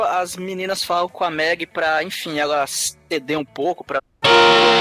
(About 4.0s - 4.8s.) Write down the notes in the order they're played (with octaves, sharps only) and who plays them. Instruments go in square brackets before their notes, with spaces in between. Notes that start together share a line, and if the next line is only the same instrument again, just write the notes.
[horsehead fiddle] F4 A#4 [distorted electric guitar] G4 C#5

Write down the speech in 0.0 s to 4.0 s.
as meninas falam com a Meg pra, enfim, ela ceder um pouco pra